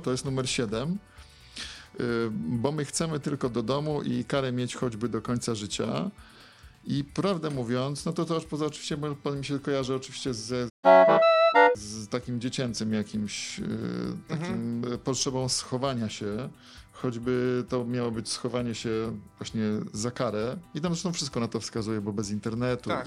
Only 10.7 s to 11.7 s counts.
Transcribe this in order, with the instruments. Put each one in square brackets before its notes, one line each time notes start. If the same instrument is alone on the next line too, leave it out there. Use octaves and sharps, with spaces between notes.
[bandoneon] F#3 C#4 [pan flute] E5
[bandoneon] E3 G3 A3
E6
[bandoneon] D4 F5 A#5 [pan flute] B4